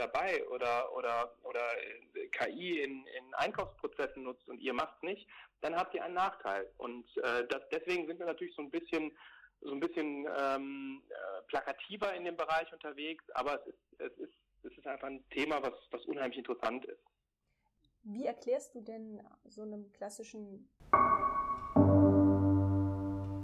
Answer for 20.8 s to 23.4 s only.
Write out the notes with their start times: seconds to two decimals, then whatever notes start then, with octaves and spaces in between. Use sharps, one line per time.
20.93 C#6
21.76 G2